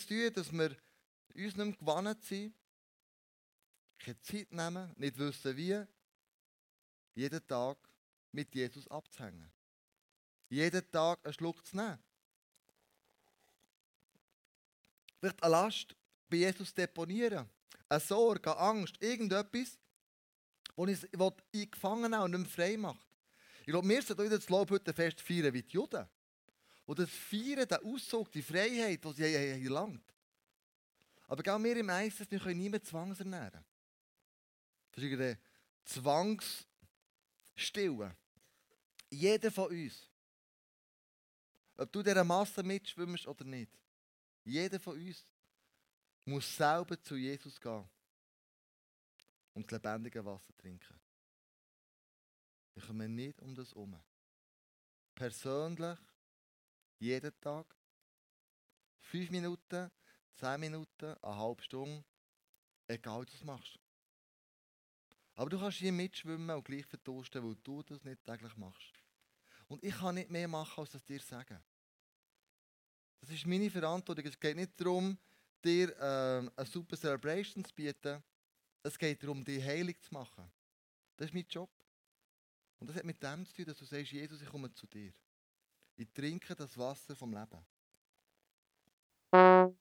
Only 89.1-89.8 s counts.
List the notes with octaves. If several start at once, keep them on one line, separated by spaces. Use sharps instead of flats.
F#3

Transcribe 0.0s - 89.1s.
zu tun, dass wir uns nicht mehr gewandt sind, keine Zeit nehmen, nicht wissen wie, jeden Tag mit Jesus abzuhängen jeden Tag einen Schluck zu nehmen. Vielleicht eine Last bei Jesus deponieren. Eine Sorge, eine Angst, irgendetwas, das ich gefangen habe und nicht frei macht. Ich glaube, wir sollten das Lobhüttenfest feiern wie die Juden. Und das Feiern, der Auszug, die Freiheit, die sie hier langt. Aber auch wir im ISIS, wir können niemanden zwangsernähren. Das ist irgendeine Zwangsstille. Jeder von uns. Ob du dieser Masse mitschwimmst oder nicht. Jeder von uns muss selber zu Jesus gehen und das lebendige Wasser trinken. Wir kommen nicht um das herum. Persönlich, jeden Tag, fünf Minuten, zehn Minuten, eine halbe Stunde, egal was du machst. Aber du kannst hier mitschwimmen und gleich verdursten, weil du das nicht täglich machst. Und ich kann nicht mehr machen, als das dir sagen. Das ist meine Verantwortung. Es geht nicht darum, dir äh, eine super Celebration zu bieten. Es geht darum, dich heilig zu machen. Das ist mein Job. Und das hat mit dem zu tun, dass du sagst, Jesus, ich komme zu dir. Ich trinke das Wasser vom Leben.